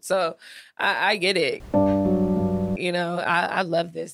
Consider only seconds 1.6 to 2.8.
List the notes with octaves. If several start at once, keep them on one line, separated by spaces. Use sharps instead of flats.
G2 D4 D5
F#3
G2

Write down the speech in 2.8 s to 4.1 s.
You know, I, I love this.